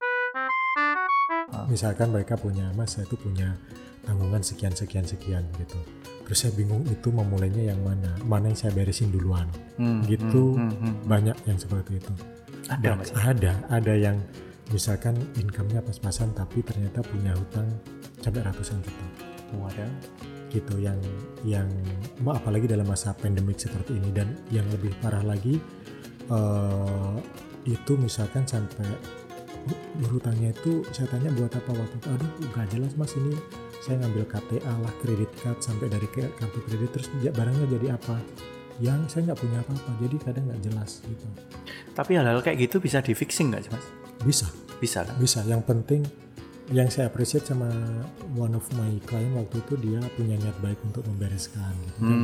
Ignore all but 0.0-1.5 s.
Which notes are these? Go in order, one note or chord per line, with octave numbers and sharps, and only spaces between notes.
B4
C4
C6
D4
F#4
C#6
E4